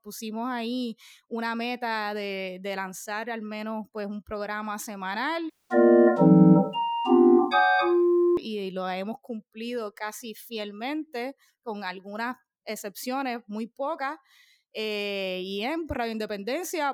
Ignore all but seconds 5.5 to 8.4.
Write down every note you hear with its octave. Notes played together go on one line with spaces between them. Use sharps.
A#3 B3 F4 A#4 D5 D#5
E3 F#3 G3 C4 D#4 A4
A#5
B3 C4 D4 F4 G4
C#5 F#5 G#5 D6 D#6 G6
F4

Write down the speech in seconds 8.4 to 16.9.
y lo hemos cumplido casi fielmente, con algunas excepciones muy pocas. Eh, y en Radio Independencia,